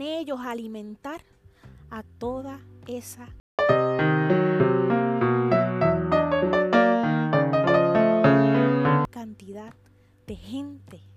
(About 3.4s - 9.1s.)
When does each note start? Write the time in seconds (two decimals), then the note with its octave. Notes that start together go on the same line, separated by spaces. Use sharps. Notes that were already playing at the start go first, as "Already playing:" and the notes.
3.59 D5
3.69 C3 D#5
3.99 D#3
4.30 F#3
4.60 C3
4.90 A#3
5.21 B2
5.51 F#3 E5
5.81 E2 E5
6.12 D4 D#5
6.31 C#5
6.42 F#3
6.53 D5
6.73 A#3 D5
7.03 D#3
7.33 C#3 D5
7.53 D#5
7.64 F3 D5
7.74 D#5
7.95 A3
8.24 C#3
8.54 B3
8.85 D3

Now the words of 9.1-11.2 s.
cantidad de gente